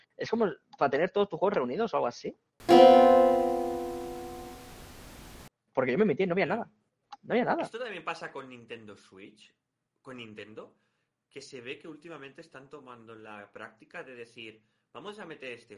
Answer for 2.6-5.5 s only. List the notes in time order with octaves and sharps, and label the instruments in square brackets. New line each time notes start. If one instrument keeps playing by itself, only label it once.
[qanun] B3 C4 F4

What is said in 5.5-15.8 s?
Porque yo me metí y no había nada. No había nada. Esto también pasa con Nintendo Switch, con Nintendo, que se ve que últimamente están tomando la práctica de decir, vamos a meter este